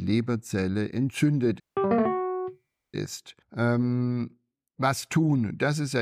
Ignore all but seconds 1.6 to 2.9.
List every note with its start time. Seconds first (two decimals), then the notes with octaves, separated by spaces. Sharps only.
1.77 G4
1.84 G3
1.91 A#3
1.98 A3
2.05 F#4